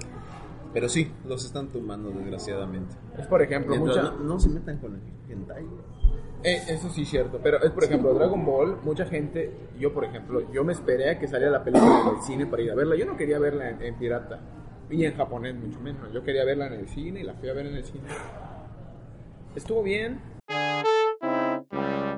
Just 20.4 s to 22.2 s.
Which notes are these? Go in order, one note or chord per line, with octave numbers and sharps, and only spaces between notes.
D3 D4 G#4
A4
C#3 C4 D#4 E4
C#2 G3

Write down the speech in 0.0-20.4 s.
Pero sí, los están tomando desgraciadamente. Es por ejemplo, Mientras mucha... no, no se metan con el hentai. Eh, eso sí es cierto, pero es por ejemplo Dragon Ball, mucha gente, yo por ejemplo, yo me esperé a que saliera la película en el cine para ir a verla, yo no quería verla en, en pirata, y en japonés mucho menos, yo quería verla en el cine y la fui a ver en el cine. Estuvo bien,